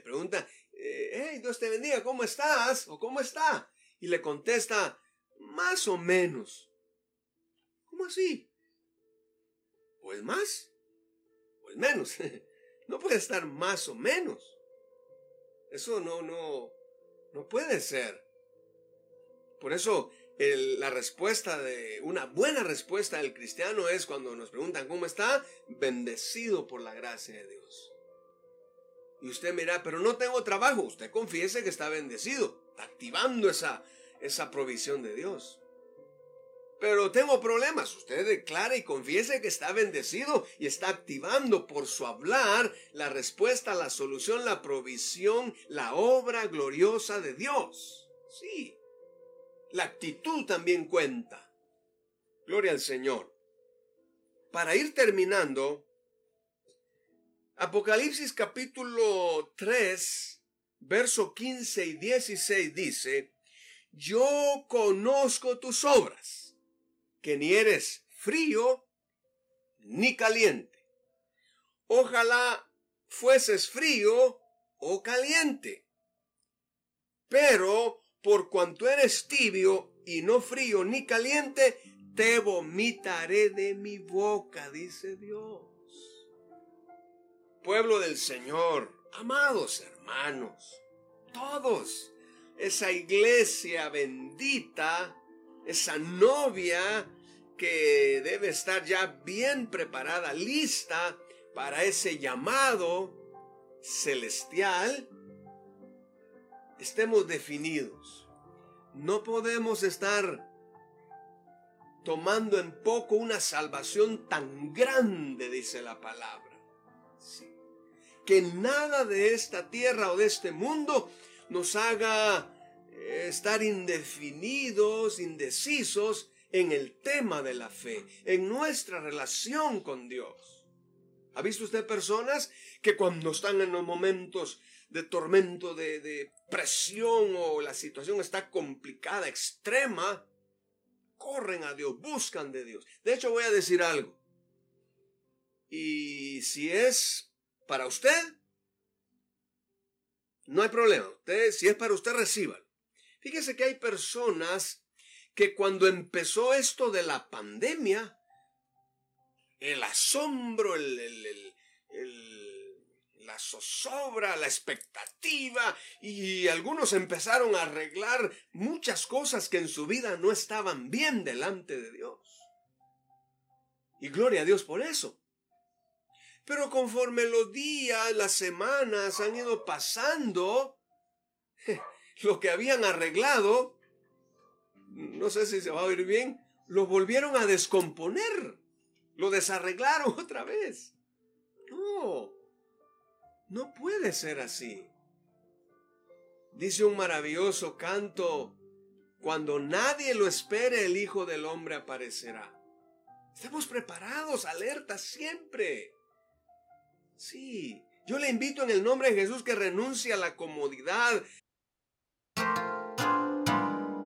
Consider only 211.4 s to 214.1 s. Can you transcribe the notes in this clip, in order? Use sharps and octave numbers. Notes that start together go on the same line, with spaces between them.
A3 G4 A#4 C5
F4
B3 C4 D4 F4 G#4 C5
G3 G#3 A#3 B3 E4 F4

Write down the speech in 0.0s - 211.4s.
pregunta, eh, hey, Dios te bendiga, ¿cómo estás? o ¿cómo está? Y le contesta, más o menos. ¿Cómo así? Pues más, pues menos. No puede estar más o menos. Eso no, no, no puede ser. Por eso la respuesta de una buena respuesta del cristiano es cuando nos preguntan cómo está, bendecido por la gracia de Dios. Y usted mira, pero no tengo trabajo. Usted confiese que está bendecido, activando esa, esa provisión de Dios. Pero tengo problemas. Usted declara y confiese que está bendecido y está activando por su hablar la respuesta, la solución, la provisión, la obra gloriosa de Dios. Sí. La actitud también cuenta. Gloria al Señor. Para ir terminando, Apocalipsis capítulo 3, verso 15 y 16 dice, Yo conozco tus obras, que ni eres frío ni caliente. Ojalá fueses frío o caliente. Pero por cuanto eres tibio y no frío ni caliente, te vomitaré de mi boca, dice Dios. Pueblo del Señor, amados hermanos, todos, esa iglesia bendita, esa novia que debe estar ya bien preparada, lista para ese llamado, celestial estemos definidos. No podemos estar tomando en poco una salvación tan grande, dice la palabra. Que nada de esta tierra o de este mundo nos haga estar indefinidos, indecisos en el tema de la fe, en nuestra relación con Dios. ¿Ha visto usted personas que cuando están en los momentos de tormento, de, de presión o la situación está complicada, extrema, corren a Dios, buscan de Dios. De hecho, voy a decir algo. Y si es para usted, no hay problema. Si es para usted, recíbalo. Fíjese que hay personas que cuando empezó esto de la pandemia, el asombro, el, la zozobra, la expectativa, y algunos empezaron a arreglar muchas cosas que en su vida no estaban bien delante de Dios. Y gloria a Dios por eso. Pero conforme los días, las semanas han ido pasando, lo que habían arreglado, no sé si se va a oír bien, lo volvieron a descomponer. Lo desarreglaron otra vez. No, no puede ser así. Dice un maravilloso canto, cuando nadie lo espere, el Hijo del Hombre aparecerá. Estamos preparados, alertas siempre. Sí, yo le invito en el nombre de Jesús que renuncie a la comodidad,